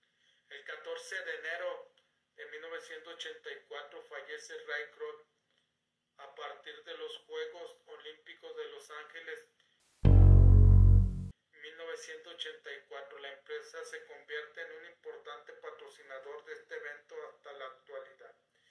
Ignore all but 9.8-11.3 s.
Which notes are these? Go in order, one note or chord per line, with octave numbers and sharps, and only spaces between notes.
F#1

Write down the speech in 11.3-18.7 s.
1984. La empresa se convierte en un importante patrocinador de este evento hasta la actualidad.